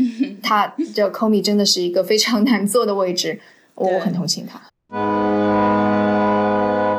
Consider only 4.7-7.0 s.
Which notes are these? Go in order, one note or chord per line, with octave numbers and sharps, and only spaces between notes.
G#2 G#3 B3 B4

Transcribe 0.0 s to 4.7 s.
他这 Comey 真的是一个非常难做的位置，我很同情他。